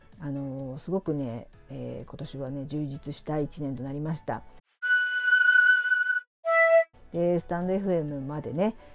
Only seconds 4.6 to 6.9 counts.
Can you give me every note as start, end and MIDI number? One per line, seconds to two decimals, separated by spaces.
4.83 6.17 90
6.45 6.80 76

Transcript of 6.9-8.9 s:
でスタンド FM までね